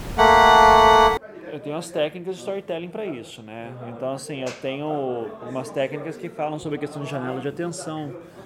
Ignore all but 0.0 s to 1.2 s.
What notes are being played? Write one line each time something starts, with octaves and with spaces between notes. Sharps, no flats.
A3 A#3 F#5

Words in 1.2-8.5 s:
eu tenho as técnicas de storytelling para isso, né? Então assim, eu tenho umas técnicas que falam sobre a questão de janela de atenção,